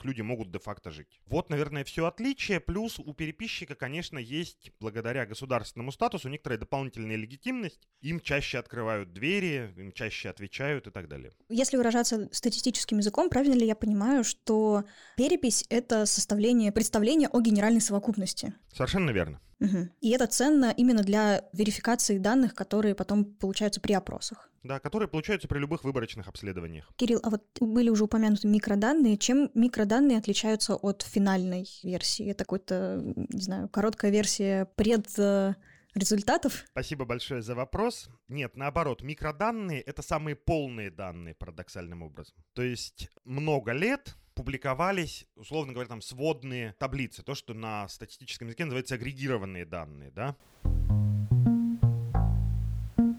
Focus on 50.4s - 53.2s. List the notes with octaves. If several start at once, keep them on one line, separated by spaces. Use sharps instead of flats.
E1
G#2
B2
A#3
A#2
A1
A#3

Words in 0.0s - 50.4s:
люди могут де-факто жить. Вот, наверное, все отличие. Плюс у переписчика, конечно, есть, благодаря государственному статусу, некоторая дополнительная легитимность. Им чаще открывают двери, им чаще отвечают и так далее. Если выражаться статистическим языком, правильно ли я понимаю, что перепись— это составление представления о генеральной совокупности? Совершенно верно. Угу. И это ценно именно для верификации данных, которые потом получаются при опросах. Да, которые получаются при любых выборочных обследованиях. Кирилл, а вот были уже упомянуты микроданные. Чем микроданные отличаются от финальной версии? Это какой-то, не знаю, короткая версия пред э, результатов? Спасибо большое за вопрос. Нет, наоборот, микроданные— это самые полные данные, парадоксальным образом. То есть много лет публиковались, условно говоря, там сводные таблицы, то, что на статистическом языке называется агрегированные данные, да.